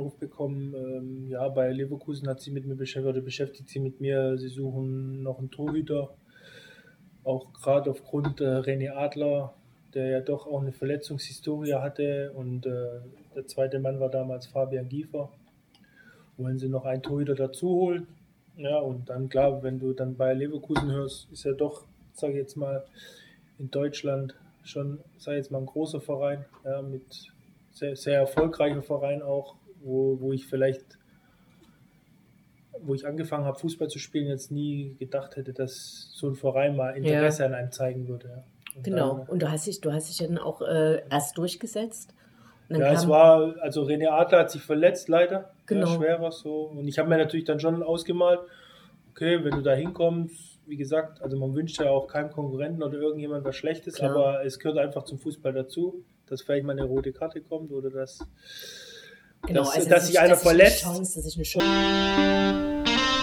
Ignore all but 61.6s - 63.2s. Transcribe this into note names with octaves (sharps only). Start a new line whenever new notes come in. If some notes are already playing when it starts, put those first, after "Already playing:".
Already playing: G3 E4
D4
A#3
C4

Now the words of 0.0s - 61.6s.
Anruf bekommen, ähm, ja, bei Leverkusen hat sie mit mir beschäftigt, oder beschäftigt sie mit mir, sie suchen noch einen Torhüter, auch gerade aufgrund äh, René Adler, der ja doch auch eine Verletzungshistorie hatte. Und äh, der zweite Mann war damals Fabian Giefer. Wollen sie noch einen Torhüter dazu holen? Ja, und dann klar, wenn du dann bei Leverkusen hörst, ist ja doch, sage ich jetzt mal, in Deutschland schon, sage ich jetzt mal, ein großer Verein, ja, mit sehr, sehr erfolgreicher Verein auch, wo, wo ich vielleicht, wo ich angefangen habe, Fußball zu spielen, jetzt nie gedacht hätte, dass so ein Verein mal Interesse ja. an einem zeigen würde. Ja. Und genau, dann, und du hast dich, du hast dich dann auch äh, erst durchgesetzt. Ja, es war, also René Adler hat sich verletzt, leider. Genau. Ja, schwer war so. Und ich habe mir natürlich dann schon ausgemalt, okay, wenn du da hinkommst, wie gesagt, also man wünscht ja auch keinem Konkurrenten oder irgendjemand was Schlechtes, Klar. aber es gehört einfach zum Fußball dazu, dass vielleicht mal eine rote Karte kommt oder dass, genau, dass, also dass sich einer verletzt. Chance,